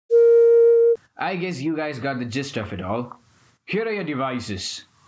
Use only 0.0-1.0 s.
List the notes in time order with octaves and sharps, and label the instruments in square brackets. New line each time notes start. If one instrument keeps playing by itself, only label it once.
[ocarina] A#4